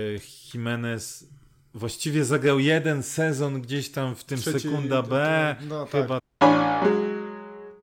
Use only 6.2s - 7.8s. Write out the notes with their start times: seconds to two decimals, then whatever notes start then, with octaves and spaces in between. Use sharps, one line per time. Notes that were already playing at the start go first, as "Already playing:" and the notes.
6.41 A1 D4 C#5 G#5 B5
6.82 F#3 G#3